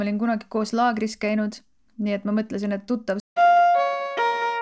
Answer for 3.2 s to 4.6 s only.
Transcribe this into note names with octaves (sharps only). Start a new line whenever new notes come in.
F5
C#5
A#4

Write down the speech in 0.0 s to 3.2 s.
olin kunagi koos laagris käinud. nii et ma mõtlesin, et tuttav